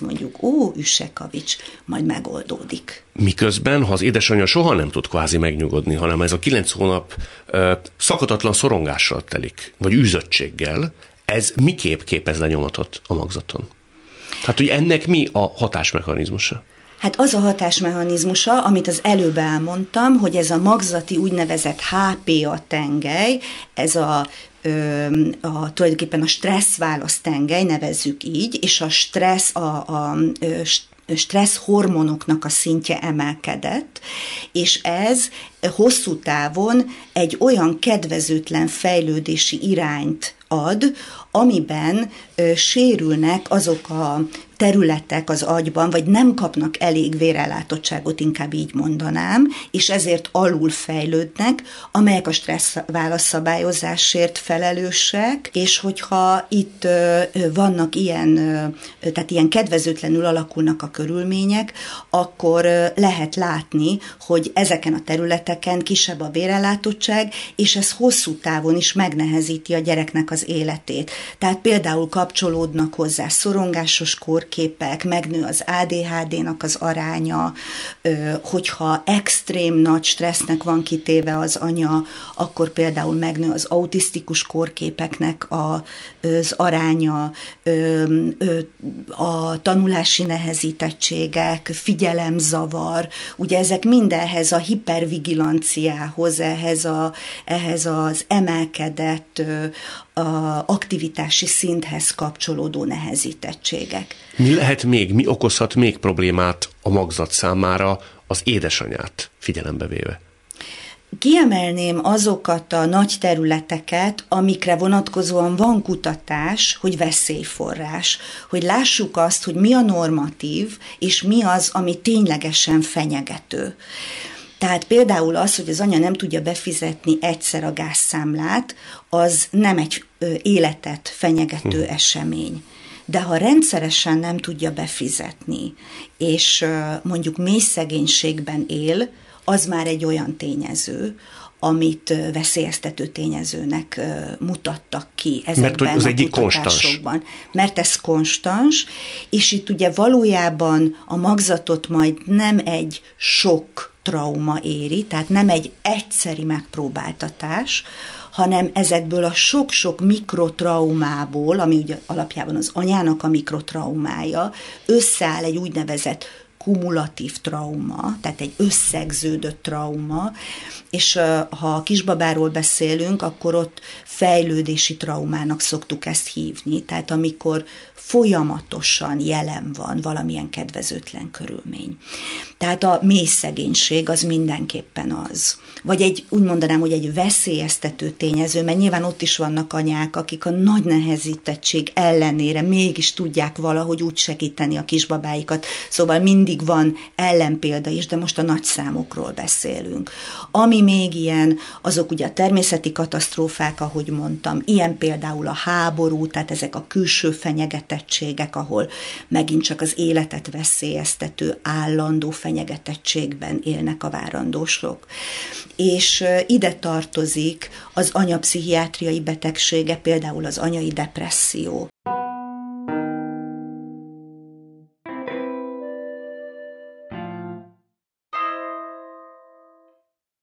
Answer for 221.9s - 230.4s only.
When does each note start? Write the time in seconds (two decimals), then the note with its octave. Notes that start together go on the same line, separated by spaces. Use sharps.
222.06 B3
222.88 D#3
225.06 C4 E4
225.28 C4 E4 B4
225.80 D5
227.12 A2 F3 F4
228.33 E4 C5 D#5